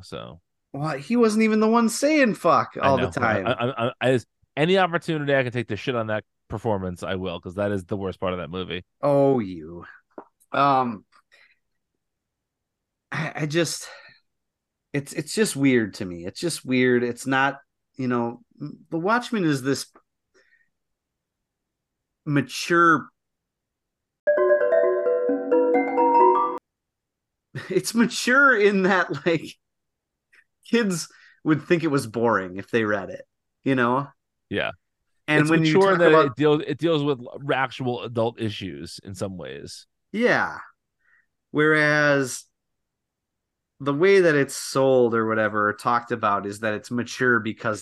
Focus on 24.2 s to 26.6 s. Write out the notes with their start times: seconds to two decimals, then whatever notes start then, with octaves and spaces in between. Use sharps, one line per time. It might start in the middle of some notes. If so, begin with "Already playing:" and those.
24.27 D5
24.37 F#4 C#5
24.49 D5
24.60 B4 C#5
24.72 E5
24.83 F#4
25.06 B4
25.29 C#4
25.52 E4 B4
25.74 C#4 F#5
25.88 G5
25.97 E4 B4 A#5
26.14 A#5
26.20 F#4 B5
26.35 D6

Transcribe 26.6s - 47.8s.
It's mature in that like kids would think it was boring if they read it, you know. Yeah. And it's when you talk that about it deals it deals with actual adult issues in some ways. Yeah. Whereas the way that it's sold or whatever or talked about is that it's mature because